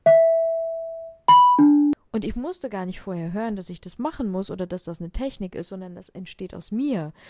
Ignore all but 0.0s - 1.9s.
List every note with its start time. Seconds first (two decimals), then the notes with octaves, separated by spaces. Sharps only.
0.06 E5
1.28 B5
1.59 D4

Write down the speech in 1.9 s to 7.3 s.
Und ich musste gar nicht vorher hören, dass ich das machen muss oder dass das eine Technik ist, sondern das entsteht aus mir.